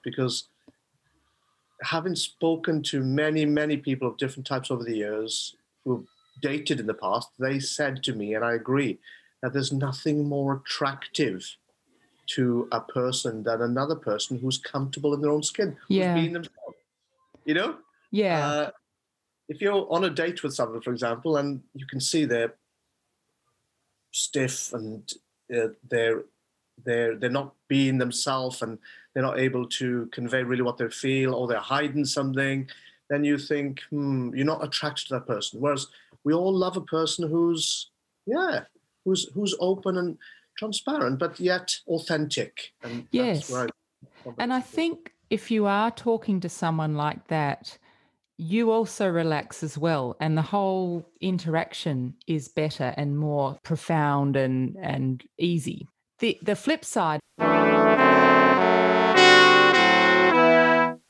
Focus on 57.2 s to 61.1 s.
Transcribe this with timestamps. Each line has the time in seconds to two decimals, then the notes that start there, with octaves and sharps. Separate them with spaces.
57.38 F#2 E3 A3 D4
57.97 F#2 D3 A3 C4
58.55 F#2 F#3 A3
59.13 D3 G3 C4 F#4
59.72 A2 F#3 C4 F#4
60.31 E3 B3 E4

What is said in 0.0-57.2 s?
because having spoken to many, many people of different types over the years, who've dated in the past, they said to me, and I agree, that there's nothing more attractive to a person than another person who's comfortable in their own skin, Yeah. who's being themselves. You know? Yeah. Uh, if you're on a date with someone, for example, and you can see they're stiff and uh, they're they're they're not being themselves and they're not able to convey really what they feel or they're hiding something, then you think, hmm, you're not attracted to that person. Whereas we all love a person who's yeah, who's who's open and transparent, but yet authentic. And Yes. that's where I, And I think if you are talking to someone like that, you also relax as well. And the whole interaction is better and more profound and, and easy. The, the flip side